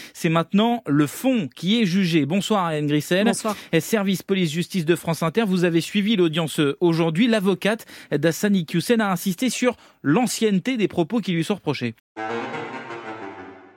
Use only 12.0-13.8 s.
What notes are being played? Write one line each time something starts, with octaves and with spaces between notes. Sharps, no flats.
A2
A#2
C3
D#3
A#2 D3
C3
A#2
A2
G2
F#2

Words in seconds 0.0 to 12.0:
C'est maintenant le fond qui est jugé. Bonsoir Ariane Grissel. Bonsoir. Service police-justice de France Inter, vous avez suivi l'audience aujourd'hui. L'avocate d'Assani Hussein a insisté sur l'ancienneté des propos qui lui sont reprochés.